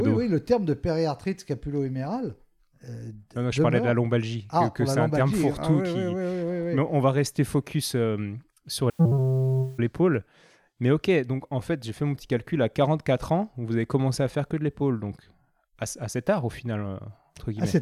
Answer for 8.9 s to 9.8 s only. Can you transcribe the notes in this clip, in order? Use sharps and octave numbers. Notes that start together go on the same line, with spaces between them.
E3
A#2
C#3
C3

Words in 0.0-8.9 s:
oui, dos. oui, le terme de périarthrite scapulo-hémérale. Euh, Non, non, je parlais de la lombalgie, que- Ah, que, c'est un terme fourre-tout Ah, oui, qui. oui, oui, oui, oui, oui. Mais on va rester focus euh, sur